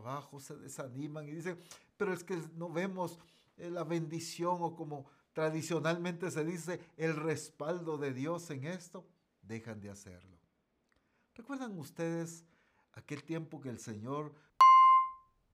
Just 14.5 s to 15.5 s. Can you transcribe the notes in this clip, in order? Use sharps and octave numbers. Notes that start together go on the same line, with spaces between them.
C6